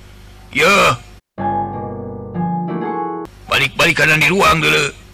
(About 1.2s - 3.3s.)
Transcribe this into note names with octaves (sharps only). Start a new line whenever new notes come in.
G1 C#3 G#5 A5 G6
B2 A#3
D3 F3 G#5
A3 A#3 D4 E4 F#4
G#4 A4 F#5 A5 C6 C#6